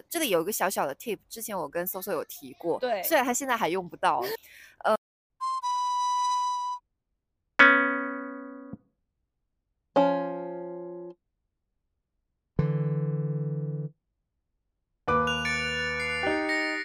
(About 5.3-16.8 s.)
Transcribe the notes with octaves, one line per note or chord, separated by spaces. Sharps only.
C6
B5
B3 C#4
F3 C#4
D3 E3
D#2 B4 D6
F#6 F7
A6 C#7 D7
C7
D#4 G4
A#6 C#7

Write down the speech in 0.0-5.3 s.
这里有一个小小的 tip，之前我跟搜搜有提过，对，虽然它现在还用不到，呃，